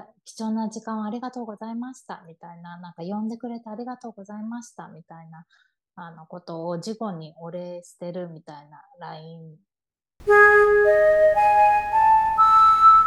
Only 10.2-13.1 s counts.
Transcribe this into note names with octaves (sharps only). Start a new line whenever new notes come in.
G#4
D#5
G#5
A5
E6